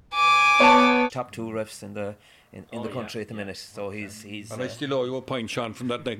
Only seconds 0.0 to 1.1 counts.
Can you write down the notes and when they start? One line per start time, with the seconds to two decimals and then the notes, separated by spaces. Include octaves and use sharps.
0.14 G#5 D6
0.60 B3 C#5 A5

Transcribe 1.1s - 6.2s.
top two refs in the in, in Oh, the yeah, country at the yeah. minute. So he's he's and I uh, still owe you a point, Sean, from that night